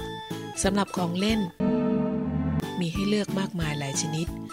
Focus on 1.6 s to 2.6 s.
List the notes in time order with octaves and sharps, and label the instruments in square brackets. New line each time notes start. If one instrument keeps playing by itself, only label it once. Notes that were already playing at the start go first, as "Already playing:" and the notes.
Already playing: [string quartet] D#2 D#3 A3 D#4 A4 [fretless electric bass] G3 B3
[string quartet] E2 D#3 A3 C4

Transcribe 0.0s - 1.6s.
สำหรับของเล่น